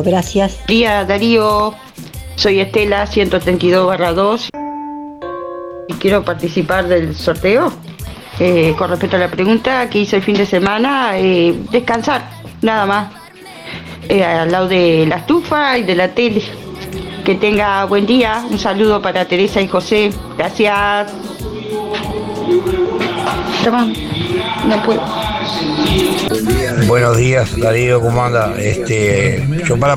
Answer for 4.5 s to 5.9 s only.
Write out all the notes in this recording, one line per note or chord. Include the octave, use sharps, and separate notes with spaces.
D4
F4 C5 C#5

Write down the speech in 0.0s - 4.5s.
gracias. Día Darío, soy Estela 132-2